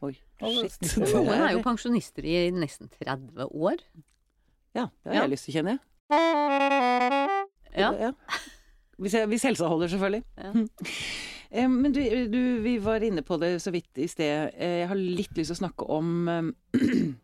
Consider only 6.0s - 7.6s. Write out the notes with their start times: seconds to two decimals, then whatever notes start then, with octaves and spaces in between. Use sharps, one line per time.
6.11 D4
6.17 E4
6.34 D4
6.48 C#4
6.59 C#4
6.70 C#4
6.80 B3
7.00 B3
7.10 C#4
7.26 G4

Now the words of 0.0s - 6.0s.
Oi, Ja, shit. Noen er jo pensjonister i nesten 30 år. Ja, det har Ja. jeg lyst til, kjenner jeg.